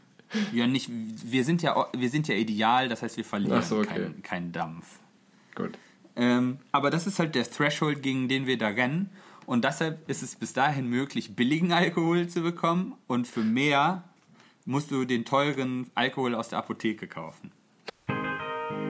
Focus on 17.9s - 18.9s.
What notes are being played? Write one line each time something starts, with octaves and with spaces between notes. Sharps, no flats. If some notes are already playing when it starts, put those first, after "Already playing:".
D#3 G#3 C4 G#4 C5
G#4 C5
A#4 D#5
D#3 G#3 C4